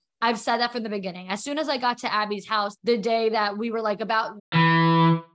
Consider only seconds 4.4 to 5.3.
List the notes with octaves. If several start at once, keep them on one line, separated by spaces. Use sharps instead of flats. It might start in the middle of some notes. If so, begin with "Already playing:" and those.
E3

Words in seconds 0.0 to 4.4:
I've said that from the beginning. As soon as I got to Abby's house, the day that we were like about,